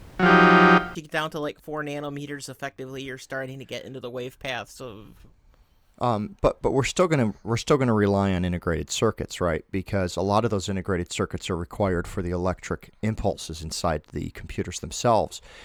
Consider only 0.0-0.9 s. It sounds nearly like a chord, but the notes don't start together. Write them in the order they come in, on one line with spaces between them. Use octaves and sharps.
F#3 F3 G4 D#4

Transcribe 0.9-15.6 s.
you get down to like four nanometers, effectively you're starting to get into the wave paths of. Um, but but we're still gonna we're still gonna rely on integrated circuits, right? Because a lot of those integrated circuits are required for the electric impulses inside the computers themselves.